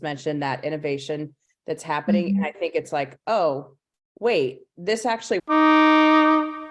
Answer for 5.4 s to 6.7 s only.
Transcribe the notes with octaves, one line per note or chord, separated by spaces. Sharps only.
D#4 D6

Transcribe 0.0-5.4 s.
mentioned, that innovation that's happening. And I mm-hmm. think it's like, oh, wait, this actually